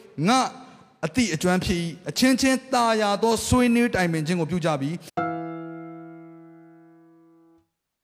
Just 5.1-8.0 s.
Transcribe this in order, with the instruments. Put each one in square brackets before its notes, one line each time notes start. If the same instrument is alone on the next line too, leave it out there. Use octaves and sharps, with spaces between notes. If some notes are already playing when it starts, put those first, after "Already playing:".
[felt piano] E3 F5 E6 F6